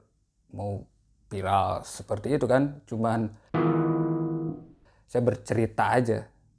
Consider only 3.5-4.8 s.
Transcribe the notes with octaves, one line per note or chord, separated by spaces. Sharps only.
D#3 E3 G#3 B3 E4 F4